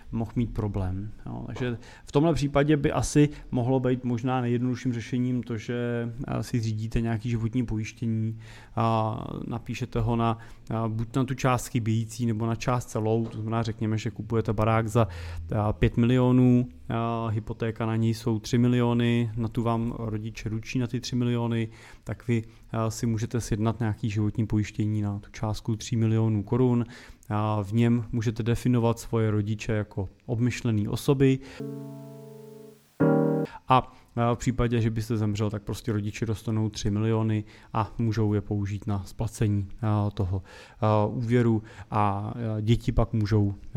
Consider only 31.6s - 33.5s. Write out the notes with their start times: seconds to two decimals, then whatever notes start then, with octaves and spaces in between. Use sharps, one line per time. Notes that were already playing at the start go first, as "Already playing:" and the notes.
Already playing: C#3 A3
33.00 D#3 G3 A#3 C#4